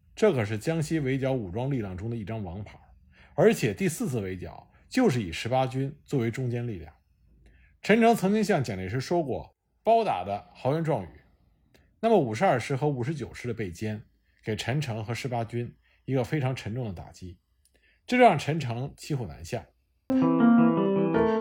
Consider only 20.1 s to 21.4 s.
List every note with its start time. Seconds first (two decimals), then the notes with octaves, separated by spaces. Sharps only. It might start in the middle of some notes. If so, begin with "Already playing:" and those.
Already playing: C4
20.22 E3
20.40 A#3
20.58 E3
20.77 G3
20.96 E3
21.14 A3 A#4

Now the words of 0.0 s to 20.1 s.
这可是江西围剿武装力量中的一张王牌，而且第四次围剿就是以十八军作为中坚力量。陈诚曾经向蒋介石说过“包打的豪言壮语”，那么五十二师和五十九师的被歼，给陈诚和十八军一个非常沉重的打击。这让陈诚骑虎难下，